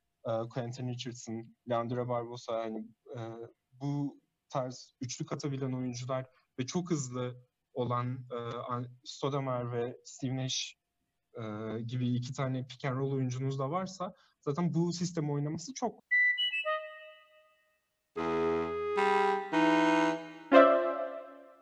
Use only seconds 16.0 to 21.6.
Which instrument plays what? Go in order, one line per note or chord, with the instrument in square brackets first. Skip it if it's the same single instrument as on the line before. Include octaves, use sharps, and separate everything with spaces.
[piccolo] B6
F#7
E7
D#5
[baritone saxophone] E2 [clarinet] G#4
[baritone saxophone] G3
[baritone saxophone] E3 [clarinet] D#4
[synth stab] C#4 F4 C5 D5 E5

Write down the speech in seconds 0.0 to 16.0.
e, Quentin Richardson, Leandro Barbosa hani e, bu tarz üçlük atabilen oyuncular ve çok hızlı olan e, Stoudemire ve Steve Nash e, gibi iki tane pick and roll oyuncunuz da varsa zaten bu sistem oynaması çok